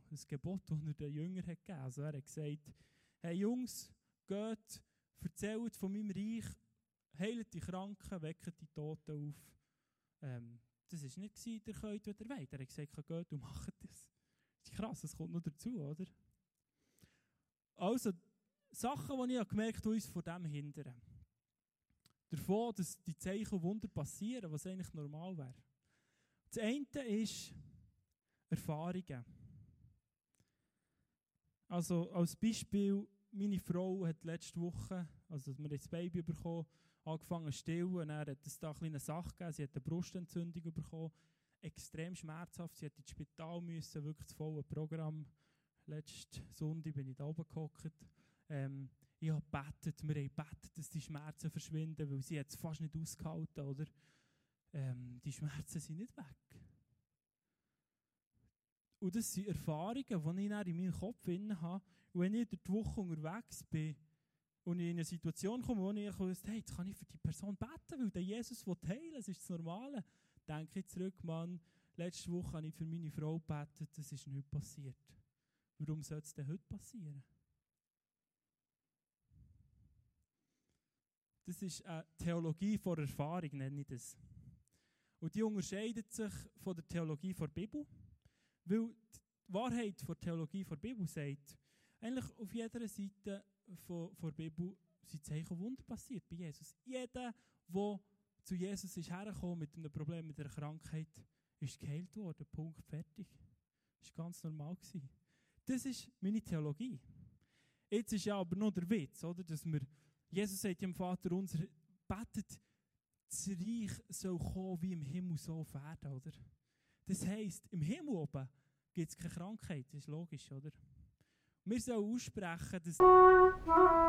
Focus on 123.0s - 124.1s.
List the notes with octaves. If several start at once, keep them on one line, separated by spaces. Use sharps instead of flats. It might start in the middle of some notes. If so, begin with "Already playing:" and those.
Already playing: F#4
E4
F#4
E4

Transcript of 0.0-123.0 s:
ein Gebot, das er den Jüngern hat gegeben Also er hat gesagt, hey Jungs, geht, erzählt von meinem Reich, heilt die Kranken, weckt die Toten auf. Ähm, das war nicht, ihr könnt, was ihr. Er hat gesagt, geht und macht das. Das ist krass, das kommt noch dazu, oder? Also, Sachen, die ich gemerkt habe, die uns von dem hindern. Davon, dass die Zeichen und Wunder passieren, was eigentlich normal wäre. Das eine ist Erfahrungen. Also als Beispiel, meine Frau hat letzte Woche, also wir das Baby bekommen, angefangen zu stillen. Dann hat es da eine kleine Sache gegeben. Sie hat eine Brustentzündung bekommen. Extrem schmerzhaft. Sie hat ins Spital müssen, wirklich das volle Programm. Letzten Sonntag bin ich da oben gehockt. Ähm, ich habe gebetet, wir haben gebetet, dass die Schmerzen verschwinden, weil sie es fast nicht ausgehalten oder? Ähm, die Schmerzen sind nicht weg. Und das sind Erfahrungen, die ich in meinem Kopf habe. Und wenn ich in der Woche unterwegs bin, und ich in eine Situation komme, wo ich wusste, hey, jetzt kann ich für die Person beten, weil der Jesus will heilen, das ist das Normale. Denke ich zurück, Mann, letzte Woche habe ich für meine Frau gebetet, das ist nicht passiert. Warum soll es denn heute passieren? Das ist eine Theologie vor Erfahrung, nenne ich das. Und die unterscheidet sich von der Theologie vor Bibel, weil die Wahrheit vor Theologie vor Bibel sagt, eigentlich auf jeder Seite von, von der Bibel sind Zeichen Wunder passiert bei Jesus. Jeder, der zu Jesus ist hergekommen mit einem Problem, mit einer Krankheit, ist geheilt worden. Punkt, fertig. Das war ganz normal. Gewesen. Das ist meine Theologie. Jetzt ist ja aber noch der Witz, oder? dass wir, Jesus sagt dem Vater unser, betet, das Reich soll kommen wie im Himmel so auf Erden, oder? Das heisst, im Himmel oben gibt es keine Krankheit, das ist logisch, oder? Wir sollen aussprechen, dass